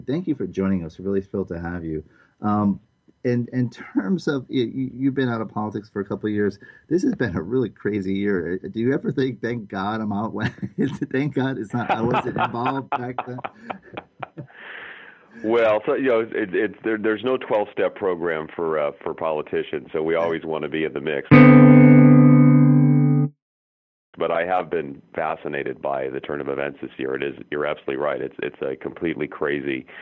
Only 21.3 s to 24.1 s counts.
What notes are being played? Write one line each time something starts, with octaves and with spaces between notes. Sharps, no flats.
D3 B3 C4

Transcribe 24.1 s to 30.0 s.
But I have been fascinated by the turn of events this year. It is you're absolutely right. It's it's a completely crazy